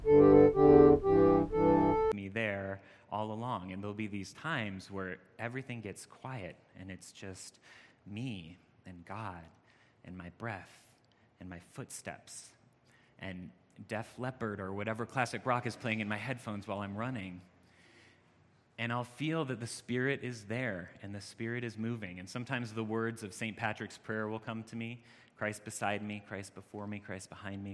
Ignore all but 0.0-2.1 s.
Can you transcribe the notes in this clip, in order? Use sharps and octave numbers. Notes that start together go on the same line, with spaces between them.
G2 D3 A4
G4
A4
E2 D3 G4
G2 E3 G4
G2 E3 A4